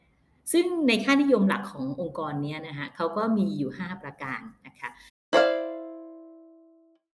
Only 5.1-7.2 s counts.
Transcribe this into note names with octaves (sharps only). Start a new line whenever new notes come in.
E4 C5 D5 F5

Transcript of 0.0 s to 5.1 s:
ซึ่งในค่านิยมหลักขององค์กรนี้นะคะเขาก็มีอยู่ 5 ประการนะคะ